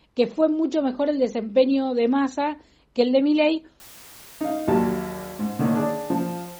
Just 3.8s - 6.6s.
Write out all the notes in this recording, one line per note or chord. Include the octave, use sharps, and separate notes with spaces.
D#4 F5
A#1 D#2 F#3 G4 A5
G#2
D3 D#3 A#3 C#4
D4 G#4 D5
F3